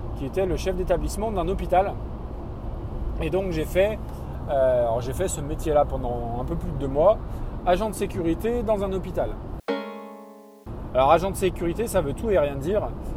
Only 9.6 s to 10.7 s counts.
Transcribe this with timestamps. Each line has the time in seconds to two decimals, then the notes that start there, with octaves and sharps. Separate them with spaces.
9.68 G#3 A3 C#4 A#4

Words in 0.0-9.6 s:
qui était le chef d'établissement d'un hôpital. Et donc j'ai fait, euh, fait ce métier-là pendant un peu plus de deux mois, agent de sécurité dans un hôpital.